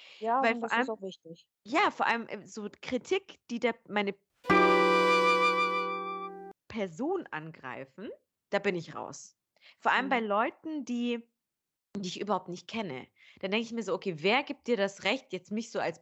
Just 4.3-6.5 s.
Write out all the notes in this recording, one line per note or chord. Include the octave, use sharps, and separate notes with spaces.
F#3 D#4 F4 G4 B4 D6